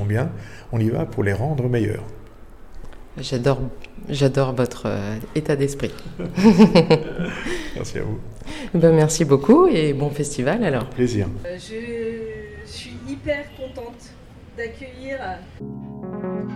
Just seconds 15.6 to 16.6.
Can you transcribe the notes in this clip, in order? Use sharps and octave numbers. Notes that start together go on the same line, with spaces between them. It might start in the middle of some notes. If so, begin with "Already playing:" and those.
Already playing: C#2 B2 G#3
F#3
G#3
F#3
B2 G#3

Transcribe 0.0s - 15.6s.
bien, on y va pour les rendre meilleurs. J'adore, j'adore votre euh, état d'esprit. merci à vous. Ben, merci beaucoup et bon festival alors. Plaisir. Euh, je suis hyper contente d'accueillir